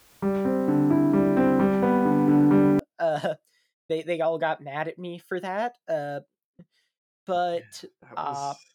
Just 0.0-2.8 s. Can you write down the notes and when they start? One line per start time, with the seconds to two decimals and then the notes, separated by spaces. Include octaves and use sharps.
0.22 G3
0.45 C4
0.68 D3
0.90 E4
1.13 G3
1.37 C4
1.60 G3
1.82 B3
2.05 D3
2.28 D3
2.51 G3